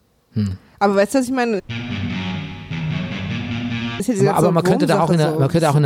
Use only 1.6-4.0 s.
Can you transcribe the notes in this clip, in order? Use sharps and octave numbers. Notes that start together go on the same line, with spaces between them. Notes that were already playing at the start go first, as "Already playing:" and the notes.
A#2
G2
F#2
E2
F#2
G2
A#2
A#2
A#2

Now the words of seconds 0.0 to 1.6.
Hm. Aber weißt du, was ich meine?